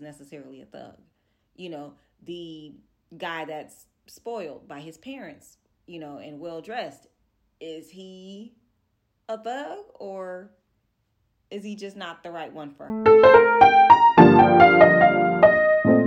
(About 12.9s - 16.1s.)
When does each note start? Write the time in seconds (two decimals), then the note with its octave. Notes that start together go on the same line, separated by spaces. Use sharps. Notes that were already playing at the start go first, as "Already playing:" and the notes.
Already playing: A3
13.06 A4
13.23 C5
13.34 A#4
13.61 G5
13.90 A#5
14.17 G2 D3 F3 A#3 A5
14.39 G5
14.60 F5
14.81 D#5
15.01 F5
15.43 D#5
15.84 A#2 A3 C4